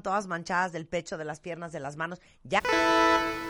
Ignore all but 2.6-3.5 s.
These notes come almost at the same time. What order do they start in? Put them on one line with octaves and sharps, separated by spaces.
B4 A4 E4